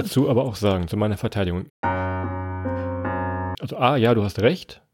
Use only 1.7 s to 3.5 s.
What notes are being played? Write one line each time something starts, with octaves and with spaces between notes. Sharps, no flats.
F#2 A#5
F#2
C4
F#2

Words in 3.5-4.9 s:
Also A, ja, du hast recht.